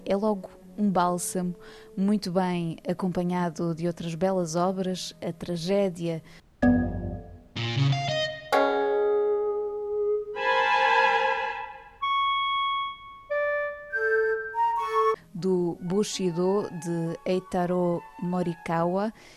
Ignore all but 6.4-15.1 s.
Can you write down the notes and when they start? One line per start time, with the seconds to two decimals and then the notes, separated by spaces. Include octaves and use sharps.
6.62 G1 F2 B3 D5 G#6
7.56 A#2
7.77 C#3
7.93 F5
8.09 D#5
8.52 B2 C#4 G#4
10.39 A#4 C5 G#5 A5 B5
12.03 C#6
13.31 D5
13.92 A4 G6
14.55 A#5
14.78 A4 C#6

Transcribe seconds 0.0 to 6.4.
É logo um bálsamo, muito bem acompanhado de outras belas obras, a tragédia